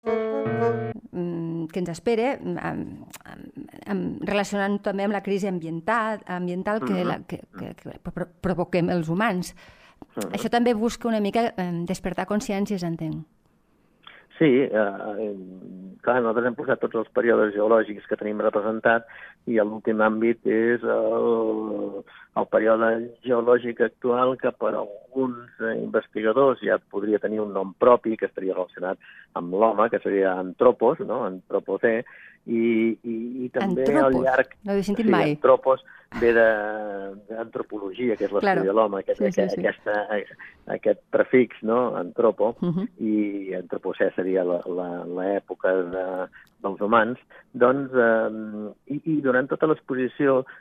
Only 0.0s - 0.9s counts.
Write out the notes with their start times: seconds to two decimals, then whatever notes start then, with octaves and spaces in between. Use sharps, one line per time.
0.06 A3 A#3
0.32 C#4
0.45 A#2
0.59 A#3